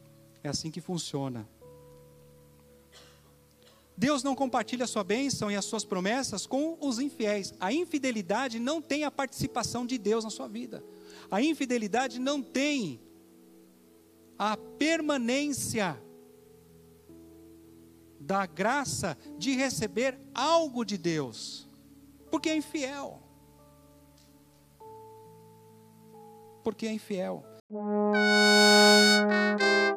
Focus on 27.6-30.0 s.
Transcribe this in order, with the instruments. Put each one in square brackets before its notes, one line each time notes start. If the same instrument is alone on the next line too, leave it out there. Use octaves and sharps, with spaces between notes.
[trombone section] G#3
[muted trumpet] F#5
F#4
[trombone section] G#3 E4 G4 [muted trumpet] C5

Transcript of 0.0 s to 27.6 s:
É assim que funciona. Deus não compartilha a sua bênção e as suas promessas com os infiéis. A infidelidade não tem a participação de Deus na sua vida. A infidelidade não tem a permanência da graça de receber algo de Deus, porque é infiel. Porque é infiel.